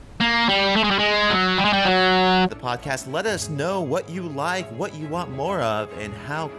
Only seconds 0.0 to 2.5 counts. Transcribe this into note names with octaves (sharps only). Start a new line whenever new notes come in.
A#3
G3
A3
G#3
G3
G#3
F#3
G3
G#3
G3
F#3